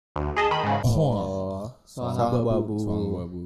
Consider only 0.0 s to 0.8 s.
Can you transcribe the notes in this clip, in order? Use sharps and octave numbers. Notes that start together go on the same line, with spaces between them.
D2
G#4 D#5 A5
D#3 B5
G#2 C#3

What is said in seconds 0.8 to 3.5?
Oh, Soang soang abu-abu. abu-abu. Soang babu.